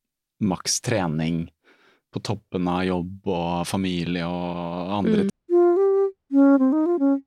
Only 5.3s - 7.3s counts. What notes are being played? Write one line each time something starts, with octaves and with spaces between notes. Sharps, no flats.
F4
G4
C#4
C4
D#4
F4
C#4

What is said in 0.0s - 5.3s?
maks trening på toppen av jobb og familie og andre Mm.